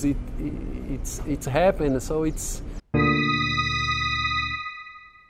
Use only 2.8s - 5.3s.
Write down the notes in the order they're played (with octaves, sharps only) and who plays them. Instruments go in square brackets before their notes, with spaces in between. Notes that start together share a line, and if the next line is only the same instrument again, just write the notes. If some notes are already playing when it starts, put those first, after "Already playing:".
[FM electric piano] D2 A#2 D3 [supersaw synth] D#6 B6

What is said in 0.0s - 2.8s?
It, it it's it's happened. So it's